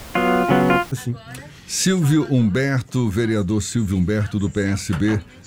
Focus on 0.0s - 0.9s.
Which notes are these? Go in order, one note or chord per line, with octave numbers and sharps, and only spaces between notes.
F#3 B3 F4
C#3 F#3 B3
F4